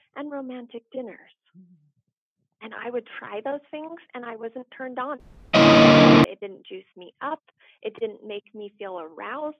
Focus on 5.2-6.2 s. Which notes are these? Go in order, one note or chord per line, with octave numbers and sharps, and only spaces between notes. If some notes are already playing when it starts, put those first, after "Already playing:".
D3 G3 A#3 C#4 E4 D#5